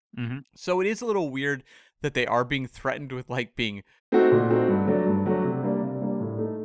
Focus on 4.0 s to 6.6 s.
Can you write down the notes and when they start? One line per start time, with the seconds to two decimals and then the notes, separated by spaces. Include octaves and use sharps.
4.12 A3 C4 D#4 F#4
4.32 A#2
4.50 A3 C4 D#4 F#4
4.68 G2
4.87 F#3 A3 D4 F#4
5.07 G2
5.26 F#3 A3 D4 F#4
5.44 C3
5.63 G3 A#3 D4
5.82 C3
6.01 G3 A#3 D4
6.20 A2
6.38 A3 D#4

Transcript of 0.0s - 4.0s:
Mm-hmm. So it is a little weird that they are being threatened with like being,